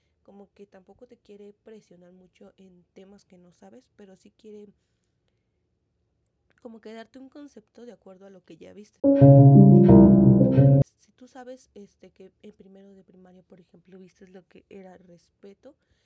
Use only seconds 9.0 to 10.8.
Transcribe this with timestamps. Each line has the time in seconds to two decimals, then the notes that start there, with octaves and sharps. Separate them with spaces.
9.04 C#4
9.21 C#3
9.38 C#3
9.55 G3
9.72 F3
9.89 C2
10.06 C2
10.23 C3
10.40 C4
10.57 C#3